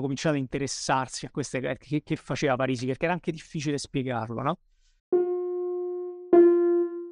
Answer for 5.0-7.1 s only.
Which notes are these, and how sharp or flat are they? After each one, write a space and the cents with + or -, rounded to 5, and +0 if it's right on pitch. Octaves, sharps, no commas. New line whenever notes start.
F4 +40
F4 -15